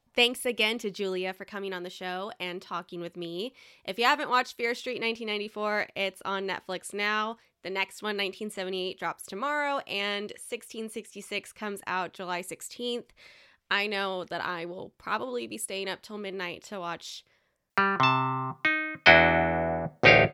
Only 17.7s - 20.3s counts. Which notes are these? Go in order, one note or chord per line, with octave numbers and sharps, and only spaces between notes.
G3
C3 A5
D#4
E2 D4 E4 F#4 D#5
A1 D2 D#4 G4 C#5 F5